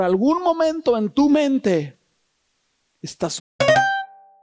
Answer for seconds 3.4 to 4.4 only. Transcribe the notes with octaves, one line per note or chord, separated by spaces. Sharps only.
C#5
D#5
G5